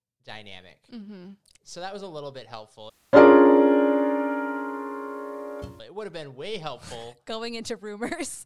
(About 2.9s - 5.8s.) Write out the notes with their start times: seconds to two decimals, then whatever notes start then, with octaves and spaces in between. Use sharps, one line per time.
3.13 C#4 D4 F4 G#4 A#4 D5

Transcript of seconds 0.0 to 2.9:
dynamic. Mm-hmm. So that was a little bit helpful.